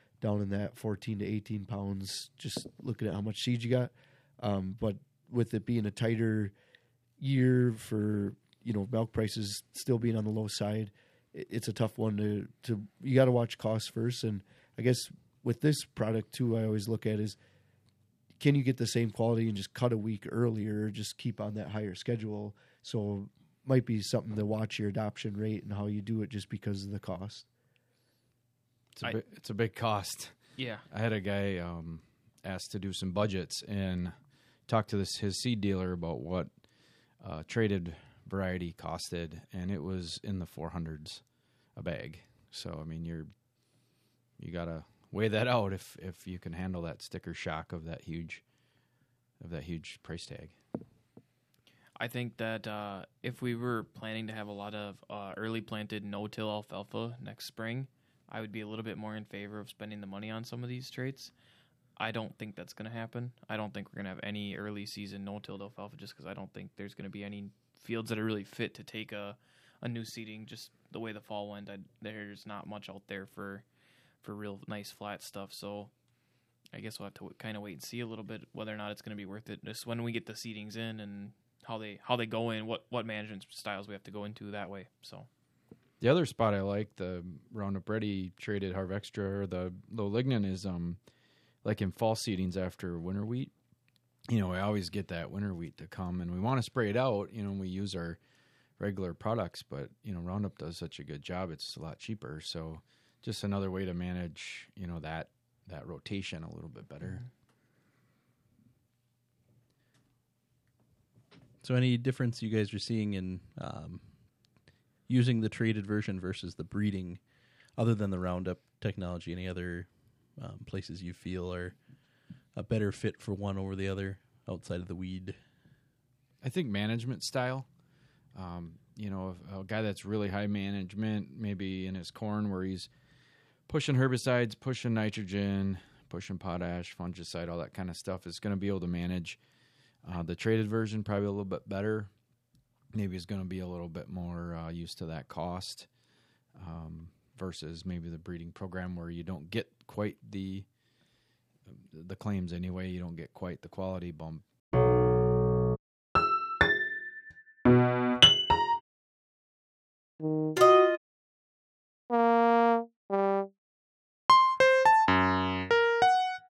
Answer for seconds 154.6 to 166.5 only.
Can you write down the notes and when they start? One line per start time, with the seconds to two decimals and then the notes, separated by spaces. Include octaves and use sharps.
154.73 B1
156.15 E6
156.61 A6
157.65 B2
158.22 F#7
158.50 A#5
160.21 D#3
160.57 F4 F#4 D#5
162.11 A#3
163.11 G3
164.30 C6
164.60 C5
164.85 A5
165.08 F#2
165.71 A#4
166.02 F#5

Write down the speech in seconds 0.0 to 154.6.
down in that 14 to 18 pounds. Just looking at how much seed you got. Um, but with it being a tighter year for you know milk prices still being on the low side, it's a tough one to to you got to watch costs first. And I guess with this product too, I always look at is can you get the same quality and just cut a week earlier, or just keep on that higher schedule. So might be something to watch your adoption rate and how you do it just because of the cost. It's a I- big, it's a big cost. Yeah. I had a guy um, asked to do some budgets and talked to this his seed dealer about what uh, traded variety costed, and it was in the four hundreds a bag. So I mean, you're you gotta weigh that out if if you can handle that sticker shock of that huge of that huge price tag. I think that uh, if we were planning to have a lot of uh, early planted no-till alfalfa next spring, I would be a little bit more in favor of spending the money on some of these traits. I don't think that's going to happen. I don't think we're going to have any early season no-till alfalfa just because I don't think there's going to be any fields that are really fit to take a, a new seeding. Just the way the fall went, I, there's not much out there for for real nice flat stuff. So I guess we'll have to kind of wait and see a little bit whether or not it's going to be worth it. Just when we get the seedings in and how they how they go in, what what management styles we have to go into that way. So The other spot I like, the Roundup Ready traded HarvXtra or the low lignin is um like in fall seedings after winter wheat. You know, we always get that winter wheat to come and we want to spray it out, you know, we use our regular products, but you know, Roundup does such a good job, it's a lot cheaper. So just another way to manage, you know, that that rotation a little bit better. So, any difference you guys are seeing in um, using the traded version versus the breeding, other than the Roundup technology? Any other um, places you feel are a better fit for one over the other outside of the weed? I think management style. Um, you know, a, a guy that's really high management, maybe in his corn where he's pushing herbicides, pushing nitrogen, pushing potash, fungicide, all that kind of stuff is going to be able to manage. Uh, the traded version probably a little bit better. Maybe is going to be a little bit more uh, used to that cost um, versus maybe the breeding program where you don't get quite the the claims anyway. You don't get quite the quality bump,